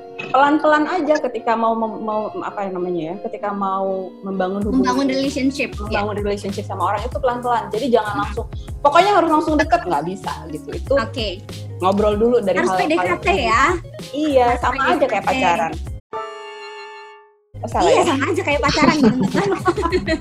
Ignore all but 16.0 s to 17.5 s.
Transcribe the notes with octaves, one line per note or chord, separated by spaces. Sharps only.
G#4 A4 E5 A5 C#6 D6 F6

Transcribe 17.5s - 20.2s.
iya ya? sama aja kayak pacaran.